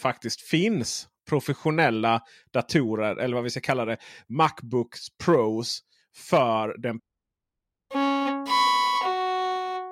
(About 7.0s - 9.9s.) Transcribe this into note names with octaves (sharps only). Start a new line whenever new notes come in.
C#4
B5 C#6
F#4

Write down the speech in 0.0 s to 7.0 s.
faktiskt finns professionella datorer, eller vad vi ska kalla det, Macbooks Pros för den